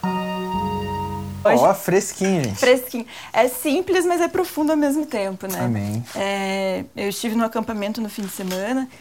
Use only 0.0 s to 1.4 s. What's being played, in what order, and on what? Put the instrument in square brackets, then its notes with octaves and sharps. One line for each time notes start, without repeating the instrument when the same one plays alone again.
[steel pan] F#3 [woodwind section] F#4 D#5 [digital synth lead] A#5
[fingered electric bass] F#1 G3 [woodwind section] C2 C#3